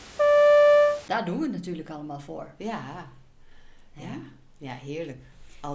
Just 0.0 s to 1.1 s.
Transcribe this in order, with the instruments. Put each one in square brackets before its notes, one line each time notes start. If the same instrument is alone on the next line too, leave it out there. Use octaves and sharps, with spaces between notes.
[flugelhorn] D5